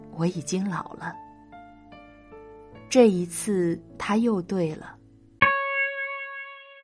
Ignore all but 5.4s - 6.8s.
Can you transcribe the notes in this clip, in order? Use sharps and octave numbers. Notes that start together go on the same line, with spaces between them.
C#5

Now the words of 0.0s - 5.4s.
我已经老了。这一次他又对了，